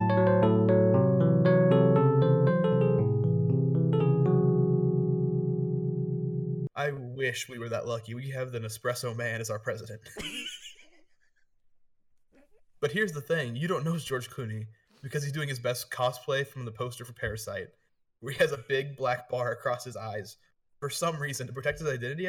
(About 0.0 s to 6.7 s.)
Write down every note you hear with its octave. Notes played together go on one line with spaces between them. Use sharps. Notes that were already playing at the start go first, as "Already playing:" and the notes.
Already playing: A2 F#3 A5
C#5
F#3
C5
A2 A4
F#3 C#5
C3
E3
F#3 C#5
C3 A4
C#3 A4
E3 C5
F#3 C5
A4
C3
G#4
A2
E3
C3
E3
A4
C#3 G#4
F#3 F#4